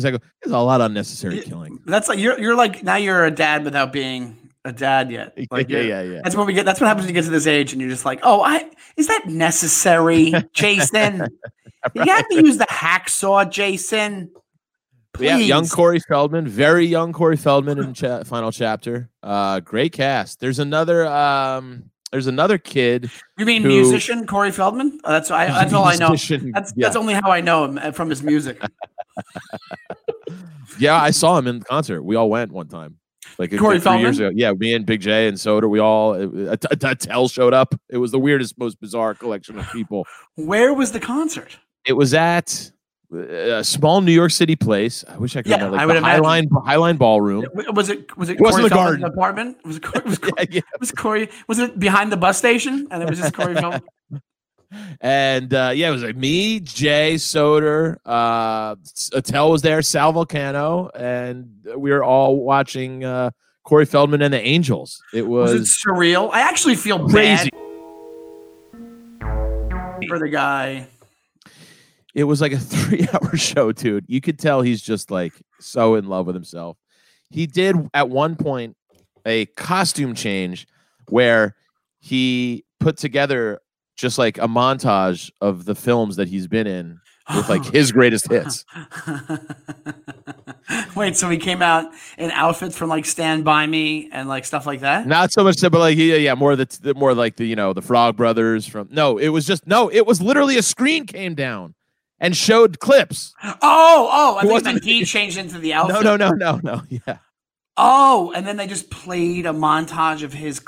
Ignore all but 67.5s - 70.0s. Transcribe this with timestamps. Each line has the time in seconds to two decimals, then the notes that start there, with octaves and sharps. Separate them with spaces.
67.53 E4 G#4 A#4
68.73 A#3
69.21 A1 A2 D3
69.70 F#3